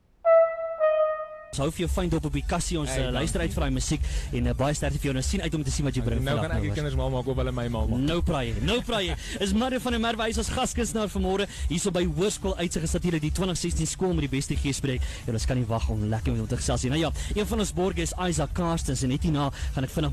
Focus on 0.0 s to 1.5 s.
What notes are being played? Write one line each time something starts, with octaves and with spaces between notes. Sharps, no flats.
E5
D#5